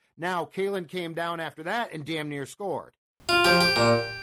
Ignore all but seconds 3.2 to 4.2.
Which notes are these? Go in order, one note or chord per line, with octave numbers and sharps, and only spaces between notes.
F4
F3 G4
G4
A#2